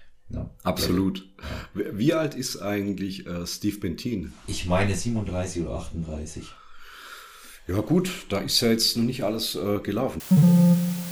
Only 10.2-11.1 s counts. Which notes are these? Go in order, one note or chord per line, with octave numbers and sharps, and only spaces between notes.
F#3
D3
F3